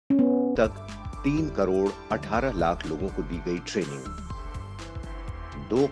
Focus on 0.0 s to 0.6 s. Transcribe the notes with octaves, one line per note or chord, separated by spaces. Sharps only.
C#4
B3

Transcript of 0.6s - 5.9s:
तक तीन करोड़ अठारह लाख लोगों को दी गई ट्रेनिंग दो